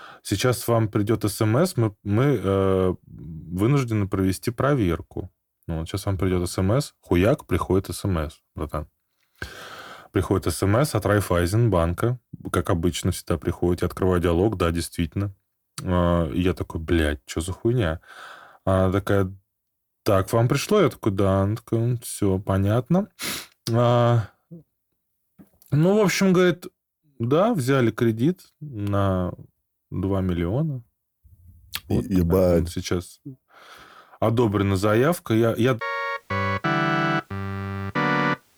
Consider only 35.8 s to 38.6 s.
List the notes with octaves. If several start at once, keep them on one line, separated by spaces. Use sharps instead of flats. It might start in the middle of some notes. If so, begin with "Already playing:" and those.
A#4 C#5
G2 B4 C#5
D3 E3 G3 E4 F#5
G2
D3 F#3 A#3 B3 D4 B4